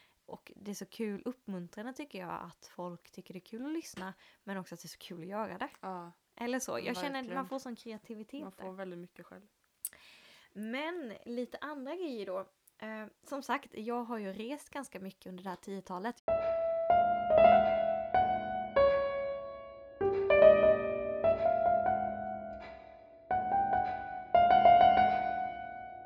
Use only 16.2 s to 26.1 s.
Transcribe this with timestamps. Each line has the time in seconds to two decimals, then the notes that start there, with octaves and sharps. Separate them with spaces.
16.28 E5
16.90 F5
17.30 D#5
17.38 E5
17.44 F5
17.52 F#5
18.14 F#5
18.76 C#5
20.01 G4
20.30 D5
20.42 D#5
20.63 D#5
21.24 E5
21.45 F5
21.66 F5
21.86 F#5
23.31 F#5
23.52 G5
23.73 F#5
24.35 F5
24.51 F#5
24.65 F5
24.81 F#5
24.97 F#5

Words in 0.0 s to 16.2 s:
Och det är så kul, uppmuntrande tycker jag att folk tycker det är kul att lyssna. Men också att det är så kul att göra det. Ja. Eller så, jag känner att Verkligen. man får sån kreativitet Man där. får väldigt mycket själv. Men lite andra grejer då. Eh, som sagt, jag har ju rest ganska mycket under det här tiotalet.